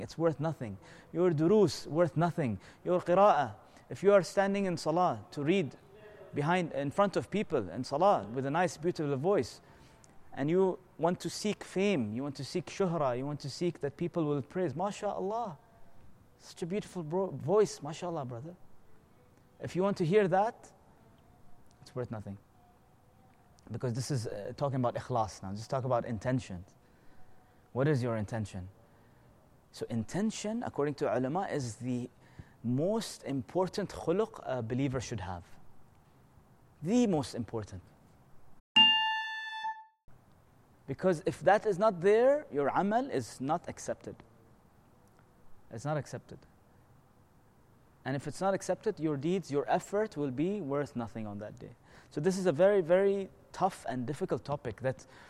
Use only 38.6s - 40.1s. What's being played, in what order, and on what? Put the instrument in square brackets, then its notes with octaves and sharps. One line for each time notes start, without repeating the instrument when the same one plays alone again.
[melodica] A5 [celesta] F7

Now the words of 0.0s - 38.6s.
It's worth nothing. Your durus, worth nothing. Your qira'ah. If you are standing in salah to read behind, in front of people in salah with a nice, beautiful voice, and you want to seek fame, you want to seek shuhra, you want to seek that people will praise, mashallah. Such a beautiful bro- voice, mashallah, brother. If you want to hear that, it's worth nothing. Because this is uh, talking about ikhlas now. Just talk about intention. What is your intention? So, intention, according to ulama, is the most important khuluq a believer should have the most important.